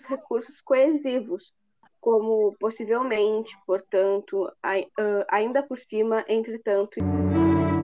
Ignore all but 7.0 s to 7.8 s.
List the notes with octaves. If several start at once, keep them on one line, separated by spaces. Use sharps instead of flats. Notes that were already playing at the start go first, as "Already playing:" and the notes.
Already playing: F#2 D3
E4